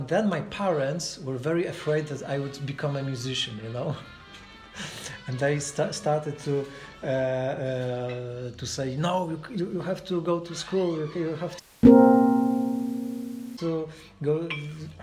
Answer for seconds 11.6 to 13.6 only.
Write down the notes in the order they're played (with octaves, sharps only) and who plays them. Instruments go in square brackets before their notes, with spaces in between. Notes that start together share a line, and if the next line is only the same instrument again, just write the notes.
[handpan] A#3 C4 A#4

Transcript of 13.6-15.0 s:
to go